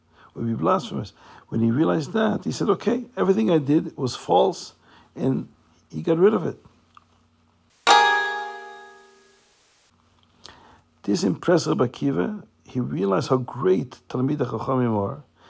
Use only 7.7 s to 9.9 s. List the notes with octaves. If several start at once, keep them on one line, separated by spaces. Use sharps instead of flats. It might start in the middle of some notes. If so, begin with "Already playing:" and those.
A#3 G4 G#4